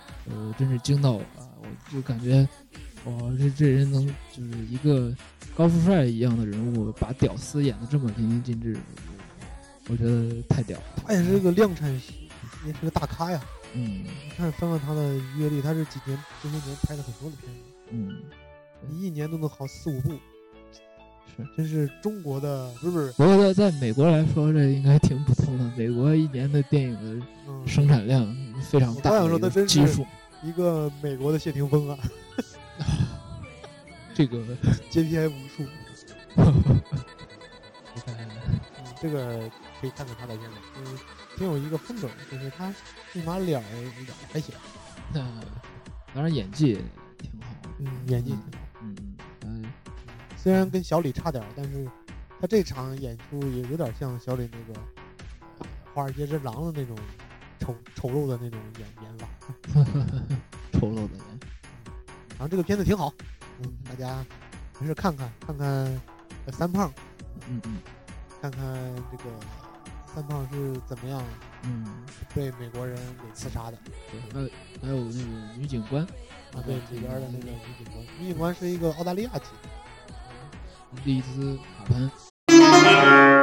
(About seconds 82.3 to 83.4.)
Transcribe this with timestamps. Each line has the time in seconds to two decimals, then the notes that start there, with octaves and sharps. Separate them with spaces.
82.49 E4
82.60 D#4
82.72 F4
82.84 G3
82.96 C#3